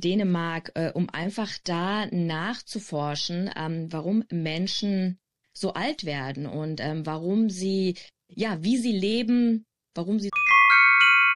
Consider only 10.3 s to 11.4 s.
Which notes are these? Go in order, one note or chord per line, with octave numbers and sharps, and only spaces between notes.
D6 D#7
C#6 B6 C7
F6 G6 C#7
F6 D#7 F#7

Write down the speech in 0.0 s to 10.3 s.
Dänemark, äh, um einfach da nachzuforschen, ähm, warum Menschen so alt werden und ähm, warum sie ja wie sie leben, warum sie